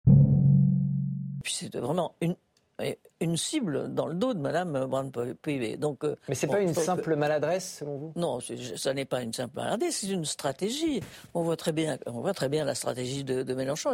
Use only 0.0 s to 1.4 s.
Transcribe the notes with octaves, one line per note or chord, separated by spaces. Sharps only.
C#3 F#3 G#3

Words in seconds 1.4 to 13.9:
puis c'est vraiment une, une cible dans le dos de Mme Brand pivet Donc, euh, Mais c'est pas une simple maladresse, selon vous? Non, ça n'est pas une simple maladresse, c'est une stratégie. On voit très bien, on voit très bien la stratégie de, de Mélenchon,